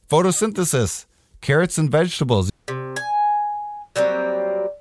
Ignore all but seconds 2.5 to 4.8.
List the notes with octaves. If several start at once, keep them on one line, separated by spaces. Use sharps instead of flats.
C3
G#5
F#3 G3 A#3 C4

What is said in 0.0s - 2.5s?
Photosynthesis, carrots and vegetables.